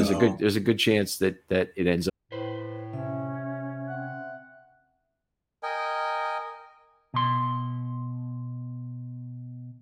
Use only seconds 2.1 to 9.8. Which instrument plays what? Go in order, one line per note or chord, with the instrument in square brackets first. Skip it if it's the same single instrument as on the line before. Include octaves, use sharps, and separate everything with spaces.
[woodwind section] A2 [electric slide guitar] B4 C5
[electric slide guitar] C3 [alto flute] C#4 [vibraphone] E5
[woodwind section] C4 F#5
[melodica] A#4 D#5 G5 G#5
[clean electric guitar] B2 C6